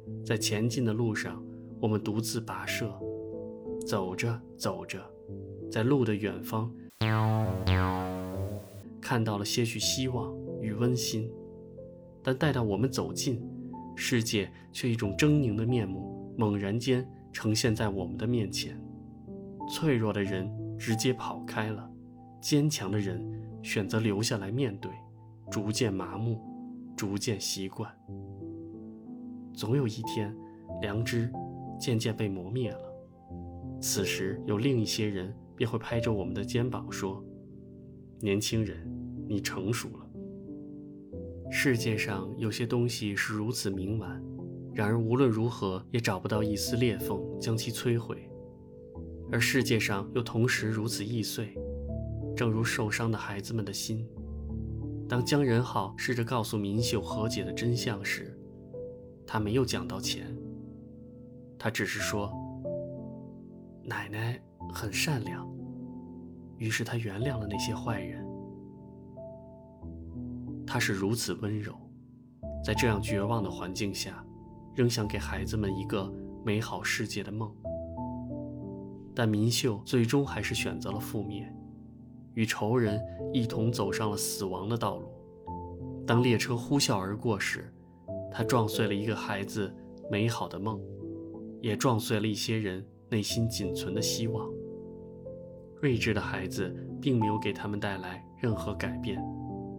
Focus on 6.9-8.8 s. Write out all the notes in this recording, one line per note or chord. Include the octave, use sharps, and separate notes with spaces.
A2
F#2
F#2
G2
G#2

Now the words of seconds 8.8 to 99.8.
看到了些许希望与温馨，但待到我们走近。世界却一种狰狞的面目猛然间呈现在我们的面前，脆弱的人直接跑开了，坚强的人选择留下来面对，逐渐麻木，逐渐习惯。总有一天，良知渐渐被磨灭了，此时有另一些人便会拍着我们的肩膀说：“年轻人，你成熟了。”世界上有些东西是如此明晚，然而无论如何也找不到一丝裂缝将其摧毁；而世界上又同时如此易碎，正如受伤的孩子们的心。当姜仁浩试着告诉明秀和解的真相时，他没有讲到钱，他只是说：“奶奶很善良。”于是他原谅了那些坏人。他是如此温柔，在这样绝望的环境下，仍想给孩子们一个美好世界的梦。但明秀最终还是选择了覆灭，与仇人一同走上了死亡的道路。当列车呼啸而过时，他撞碎了一个孩子美好的梦，也撞碎了一些人内心仅存的希望。睿智的孩子并没有给他们带来任何改变。